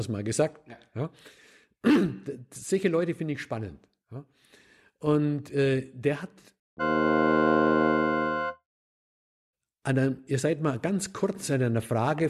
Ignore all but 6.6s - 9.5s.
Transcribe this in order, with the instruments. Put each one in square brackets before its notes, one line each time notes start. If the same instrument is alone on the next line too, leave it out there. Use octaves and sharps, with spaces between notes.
[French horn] D#2 [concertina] C5 F5 F#6